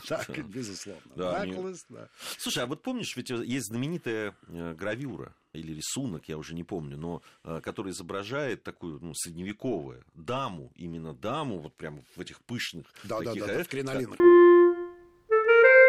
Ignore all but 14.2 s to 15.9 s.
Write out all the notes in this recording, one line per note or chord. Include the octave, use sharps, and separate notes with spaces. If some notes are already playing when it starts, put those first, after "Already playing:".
Already playing: F4
A4
A#4
C5